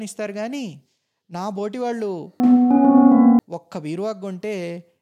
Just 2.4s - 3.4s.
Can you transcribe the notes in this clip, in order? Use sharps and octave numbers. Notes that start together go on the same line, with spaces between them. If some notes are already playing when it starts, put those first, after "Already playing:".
Already playing: B3
C#4
C4
B3
A#3